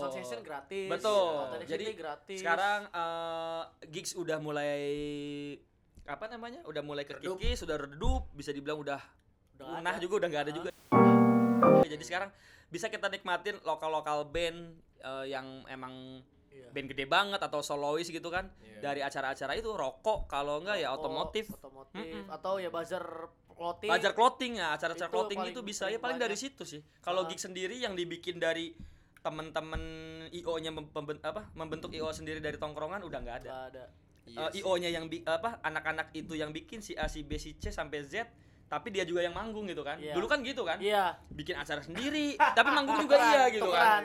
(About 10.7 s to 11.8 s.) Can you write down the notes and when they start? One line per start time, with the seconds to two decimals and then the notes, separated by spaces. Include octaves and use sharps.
10.92 B2 G3 A#3 C#6
11.62 D#3 G3 C4 D6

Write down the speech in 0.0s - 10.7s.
Session gratis Betul. Attention Jadi gratis sekarang eh, gigs udah mulai apa namanya? Udah mulai kekikis, sudah redup, bisa dibilang udah Udah punah ada. juga udah nggak ada juga.